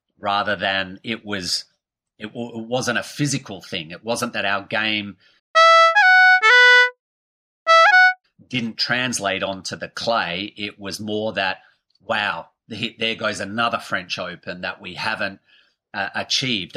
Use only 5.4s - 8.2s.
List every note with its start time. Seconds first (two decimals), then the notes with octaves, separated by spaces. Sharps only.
5.56 E5
5.96 G#5
6.02 F#5
6.42 A4
6.50 B4
7.68 E5
7.86 G#5
7.92 F#5